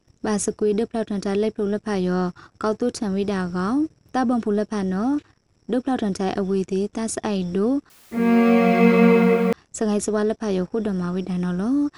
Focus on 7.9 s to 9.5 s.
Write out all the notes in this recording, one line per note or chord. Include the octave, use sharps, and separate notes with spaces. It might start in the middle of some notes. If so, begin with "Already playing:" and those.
F#3 A#3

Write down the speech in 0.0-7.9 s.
ဘာစကွေဒပလောက်တန်တာလက်ဖုလက်ဖရောကောက်တုထံဝိဒါကောင်တပန်ဖူလက်ဖနောဒုပလောက်တန်တိုင်းအဝေးသည်တဆိုင်ဒူ